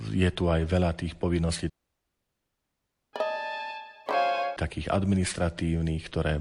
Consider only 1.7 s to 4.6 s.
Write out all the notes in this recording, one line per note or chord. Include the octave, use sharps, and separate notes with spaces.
D5 D#5 G#5 A5
D3 F#3 A4 C5 C#5 F5 G#5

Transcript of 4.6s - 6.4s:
takých administratívnych, ktoré